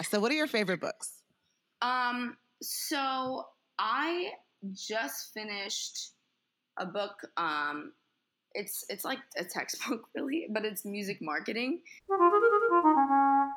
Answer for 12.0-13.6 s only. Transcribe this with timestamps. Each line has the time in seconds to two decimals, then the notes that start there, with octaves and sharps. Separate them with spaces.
12.09 G4
12.18 F4
12.31 G#4
12.41 A#4
12.50 G#4
12.60 A#4
12.69 F4
12.83 D#4
12.95 C#4
13.08 C#4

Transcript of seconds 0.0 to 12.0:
So what are your favorite books? Um, so I just finished a book. Um, it's it's like a textbook really, but it's music marketing.